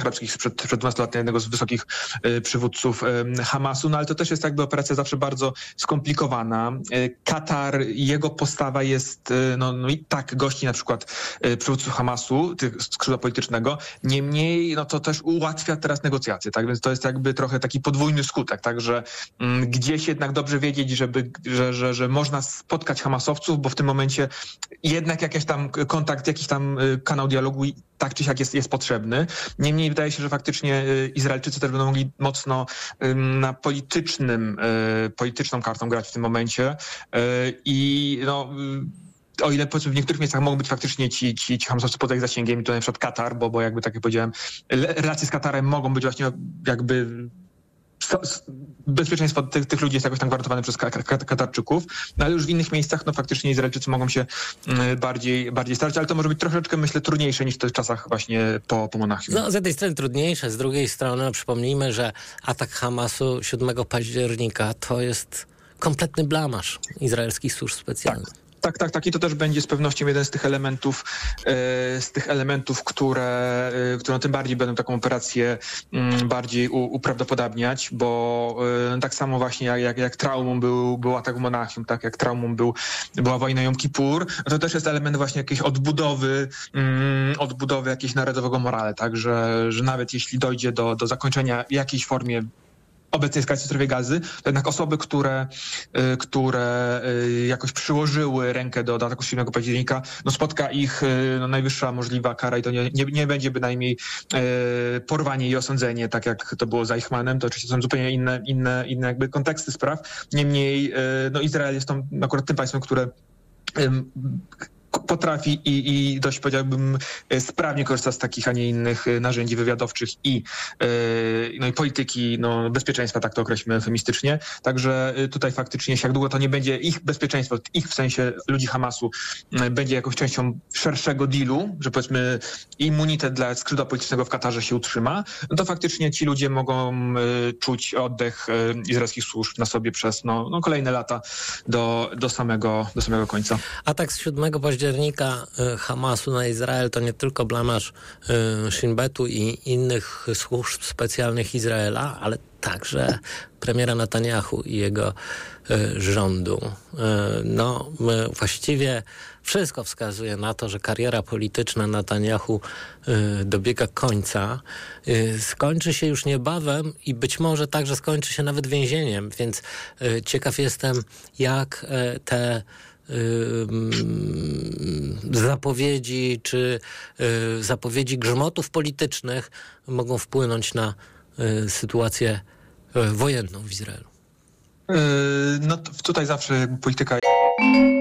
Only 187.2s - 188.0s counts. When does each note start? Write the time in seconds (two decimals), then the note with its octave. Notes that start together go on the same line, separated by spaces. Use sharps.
187.23 B4 C#5 F5 G5 A#5
187.58 A3 C4
187.74 C#5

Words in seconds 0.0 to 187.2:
Arabskich sprzed, przed 12 lat jednego z wysokich e, przywódców e, Hamasu, no ale to też jest jakby operacja zawsze bardzo skomplikowana. E, Katar, jego postawa jest, no, no i tak gości na przykład przywódców Hamasu, tych skrzydła politycznego, niemniej no to też ułatwia teraz negocjacje, tak, więc to jest jakby trochę taki podwójny skutek, tak, że mm, gdzieś jednak dobrze wiedzieć, żeby, że, że, że można spotkać Hamasowców, bo w tym momencie jednak jakiś tam kontakt, jakiś tam y, kanał dialogu tak czy siak jest, jest potrzebny. Niemniej wydaje się, że faktycznie y, Izraelczycy też będą mogli mocno na politycznym, y, polityczną kartą grać w tym momencie y, i no o ile w niektórych miejscach mogą być faktycznie ci, ci, ci hamsowcy poza ich zasięgiem, tutaj na przykład Katar, bo, bo jakby tak jak powiedziałem, relacje z Katarem mogą być właśnie jakby bezpieczeństwo tych, tych ludzi jest jakoś tam gwarantowane przez Ka- Ka- Katarczyków, no ale już w innych miejscach no faktycznie Izraelczycy mogą się mm, bardziej, bardziej starać, ale to może być troszeczkę myślę trudniejsze niż w tych czasach właśnie po, po Monachium. No, z jednej strony trudniejsze, z drugiej strony przypomnijmy, że atak Hamasu 7 października to jest kompletny blamasz izraelskich służb specjalnych. Tak, tak, tak. I to też będzie z pewnością jeden z tych elementów, e, z tych elementów, które, e, które tym bardziej będą taką operację mm, bardziej uprawdopodobniać, bo e, tak samo właśnie jak, jak, jak traumą był, był atak w Monachium, tak jak traumą był, była wojna Jom Kippur, no to też jest element właśnie jakiejś odbudowy, mm, odbudowy jakiegoś narodowego morale, tak, że, że nawet jeśli dojdzie do, do zakończenia w jakiejś formie obecnej eskalacji w strefie gazy, to jednak osoby, które, y, które y, jakoś przyłożyły rękę do, do ataku 7 października, no spotka ich y, no, najwyższa możliwa kara i to nie, nie, nie będzie bynajmniej porwanie i osądzenie, tak jak to było z Eichmannem, to oczywiście są zupełnie inne, inne, inne jakby konteksty spraw. Niemniej no, Izrael jest tą, akurat tym państwem, które potrafi i, i dość powiedziałbym e, sprawnie korzysta z takich, a nie innych e, narzędzi wywiadowczych i, e, no i polityki no, bezpieczeństwa, tak to określmy eufemistycznie. Także tutaj faktycznie, jak długo to nie będzie ich bezpieczeństwo, ich w sensie ludzi Hamasu, będzie jakąś częścią szerszego dealu, że powiedzmy immunitet dla skrzydła politycznego w Katarze się utrzyma, no to faktycznie ci ludzie mogą czuć oddech izraelskich służb na sobie przez no, no, kolejne lata do, do, samego, do samego końca. Atak z 7 października y, Hamasu na Izrael to nie tylko blamasz y, Shin Betu i innych służb specjalnych Izraela, ale także premiera Netanyahu i jego y, rządu. No, właściwie wszystko wskazuje na to, że kariera polityczna Netanyahu dobiega końca. Skończy się już niebawem i być może także skończy się nawet więzieniem, więc ciekaw jestem, jak te zapowiedzi czy y, zapowiedzi grzmotów politycznych mogą wpłynąć na y, sytuację y, wojenną w Izraelu. Yy, No tutaj zawsze polityka